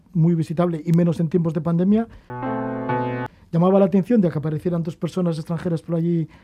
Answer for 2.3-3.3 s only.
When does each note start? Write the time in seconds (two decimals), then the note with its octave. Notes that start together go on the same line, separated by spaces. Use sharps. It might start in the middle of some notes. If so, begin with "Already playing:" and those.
Already playing: B2
2.42 A3 C4
2.89 B2